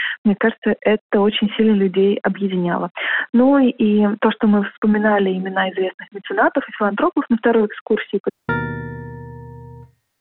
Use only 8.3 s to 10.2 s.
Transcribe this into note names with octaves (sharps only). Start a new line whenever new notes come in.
D#2 B2 A#4 A#5 A6